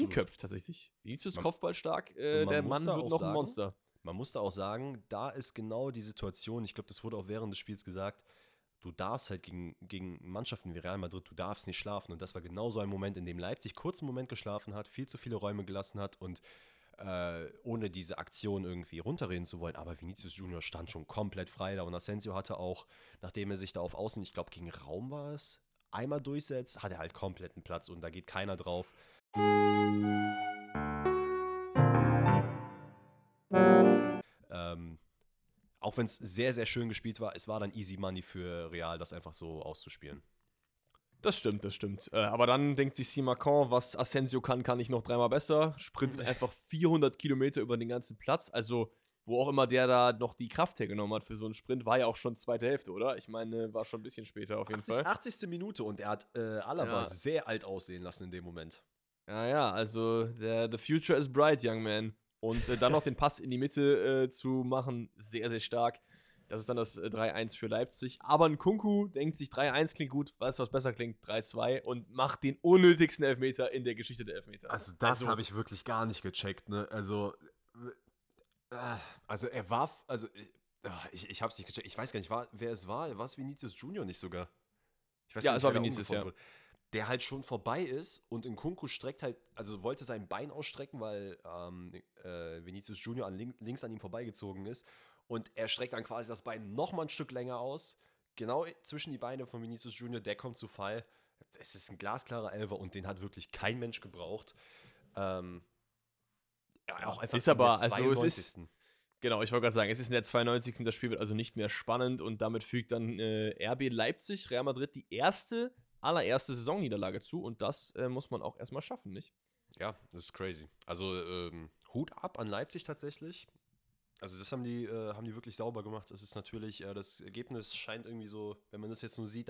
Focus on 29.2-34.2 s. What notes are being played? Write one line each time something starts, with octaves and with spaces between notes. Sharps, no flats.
G#2 G#4
F#5
D2
F#4
A#2 D3 C4
D#2
G2 A5
F2 A#2 F#3 G3
D4